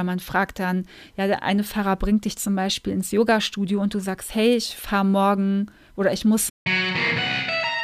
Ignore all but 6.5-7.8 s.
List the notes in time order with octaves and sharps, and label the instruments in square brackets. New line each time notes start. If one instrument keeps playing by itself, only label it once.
[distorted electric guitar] F#3
E3 A#3
C2 F#5
E5
A#5